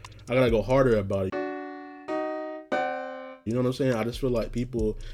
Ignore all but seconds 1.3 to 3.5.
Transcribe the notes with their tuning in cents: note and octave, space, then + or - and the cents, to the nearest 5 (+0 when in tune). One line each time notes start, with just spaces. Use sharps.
D4 -20 F#4 +5
D#4 +0 F#4 +35
C4 +0 D5 +30 F#5 +25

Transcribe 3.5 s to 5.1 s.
You know what I'm saying? I just feel like people.